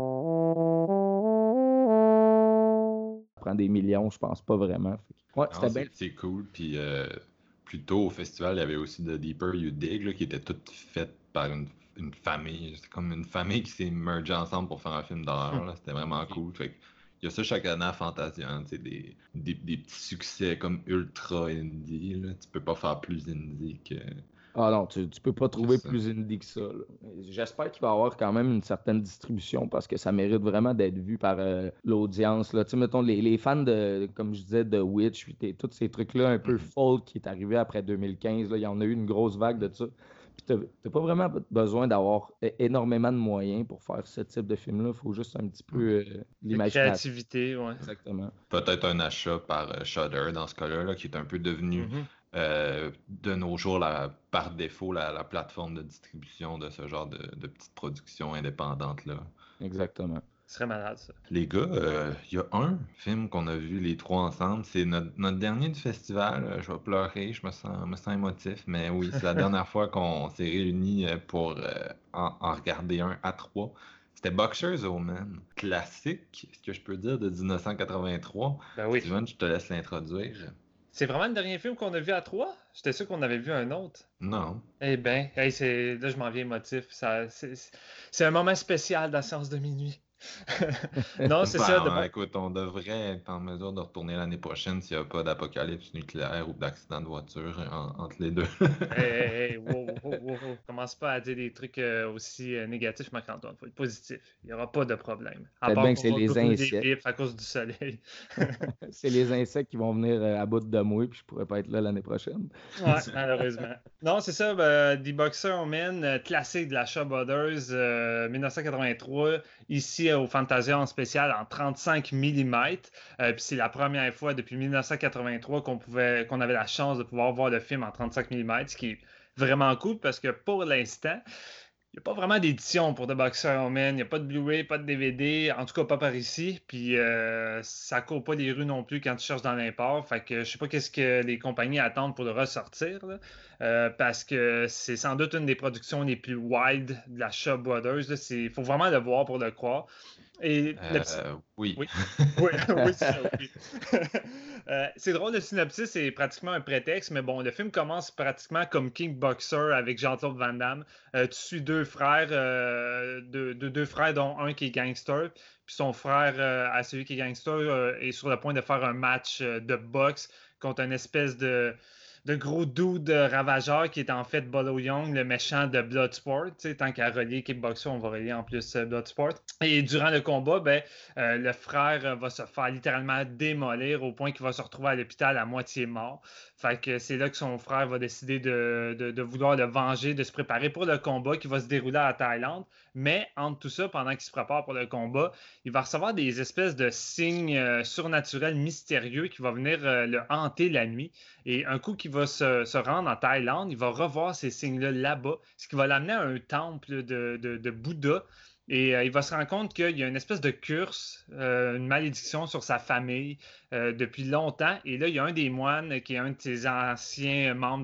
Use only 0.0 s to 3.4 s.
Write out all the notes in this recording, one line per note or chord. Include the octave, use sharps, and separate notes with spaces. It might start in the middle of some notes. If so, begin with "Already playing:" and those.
Already playing: C3
E3
E3
G3
A3
C4
A3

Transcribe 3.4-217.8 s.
prend des millions, je pense pas vraiment. Ouais, c'était C'est cool, puis plus tôt au festival, il y avait aussi The Deeper You Dig, qui était toute faite par une, une famille. C'est comme une famille qui s'est mergée ensemble pour faire un film d'horreur. C'était vraiment cool. Fait y a ça chaque année à Fantasia, des, des, des, petits succès comme ultra indie. Là. Tu peux pas faire plus indie que. Ah non, tu, tu peux pas trouver plus indie que ça. J'espère qu'il va y avoir quand même une certaine distribution parce que ça mérite vraiment d'être vu par euh, l'audience. Tu sais, mettons, les, les, fans de, comme je disais, de Witch, tous ces trucs-là un peu mm-hmm. folk qui est arrivé après 2015, là, il y en a eu une grosse vague de ça tu n'as pas vraiment besoin d'avoir énormément de moyens pour faire ce type de film-là. Il faut juste un petit peu euh, l'imagination. Créativité, oui. Exactement. Peut-être un achat par euh, Shudder dans ce cas-là, qui est un peu devenu mm-hmm. euh, de nos jours par défaut la, plateforme de distribution de ce genre de, de petites productions indépendantes-là. Exactement. Ce serait malade, ça. Les gars, il euh, y a un film qu'on a vu les trois ensemble. C'est notre, dernier du festival. Euh, je vais pleurer, je me sens, me sens émotif. Mais oui, c'est la dernière fois qu'on s'est réunis euh, pour en, regarder un à trois. C'était Boxers Omen. Classique, ce que je peux dire, de 1983. Ben oui. Steven, je te laisse l'introduire. C'est vraiment le dernier film qu'on a vu à trois? J'étais sûr qu'on avait vu un autre. Non. Eh bien, là, je m'en viens émotif. C'est un moment spécial dans la séance de minuit. non, c'est ça. Ben, écoute, on devrait être en mesure de retourner l'année prochaine s'il n'y a pas d'apocalypse nucléaire ou d'accident de voiture entre les deux. hey, hey, wow, Commence pas à dire des trucs euh, aussi euh, négatifs, Marc-Antoine. faut être positif. Il n'y aura pas de problème. À part bien que c'est les insectes. à cause du soleil. c'est les insectes qui vont venir euh, à bout de moi puis je pourrais pas être là l'année prochaine. ouais, malheureusement. Non, c'est ça. Ben, The Boxer Omen, classique de la Shaw Brothers, 1983. Ici, au Fantasia en spécial en 35 mm. puis c'est la première fois depuis 1983 qu'on pouvait qu'on avait la chance de pouvoir voir le film en 35 mm, ce qui est vraiment cool parce que pour l'instant, n'y a pas vraiment d'édition pour The Boxer Man. Il n'y a pas de Blu-ray, pas de DVD, en tout cas pas par ici. Puis euh, ça court pas les rues non plus quand tu cherches dans l'import. Fait que je sais pas qu'est-ce que les compagnies attendent pour le ressortir. Euh, parce que c'est sans doute une des productions les plus wide de la Shaw Brothers. Il faut vraiment le voir pour le croire. Et euh, oui. Oui, oui, oui c'est drôle, le synopsis c'est pratiquement un prétexte, mais bon, le film commence pratiquement comme King Boxer avec Jean-Claude Van Damme. tu suis deux frères, euh, de, deux frères, dont un qui est gangster. Puis son frère, euh, à celui qui est gangster, euh, est sur le point de faire un match de boxe contre une espèce de de gros dude ravageur qui est en fait Bolo Young, le méchant de Bloodsport. Tant qu'à relier Kickboxer, on va relier en plus euh, Bloodsport. Et durant le combat, ben, euh, le frère va se faire littéralement démolir au point qu'il va se retrouver à l'hôpital à moitié mort. Fait que c'est là que son frère va décider de, de, vouloir le venger, de se préparer pour le combat qui va se dérouler à Thaïlande. Mais entre tout ça, pendant qu'il se prépare pour le combat, il va recevoir des espèces de signes euh, surnaturels mystérieux qui vont venir le hanter la nuit. Et un coup qu'il va se, rendre en Thaïlande, il va revoir ces signes-là là-bas, ce qui va l'amener à un temple de, Bouddha. Et euh, il va se rendre compte qu'il y a une espèce de curse, euh, une malédiction sur sa famille euh, depuis longtemps. Et là, il y a un des moines qui est un de ses anciens membres